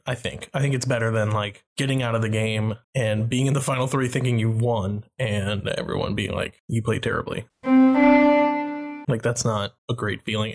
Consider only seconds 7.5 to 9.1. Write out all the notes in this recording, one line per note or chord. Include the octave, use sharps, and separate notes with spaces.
C4
D4